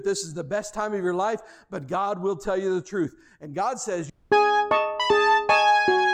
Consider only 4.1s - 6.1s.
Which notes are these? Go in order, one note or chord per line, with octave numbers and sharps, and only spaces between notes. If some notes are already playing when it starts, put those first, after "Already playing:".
G#4 G#5
D#5 A5 C#6
B5
G#4 A5
D#5 G#5 A5 C#6
F#4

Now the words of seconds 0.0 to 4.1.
this is the best time of your life, but God will tell you the truth. And God says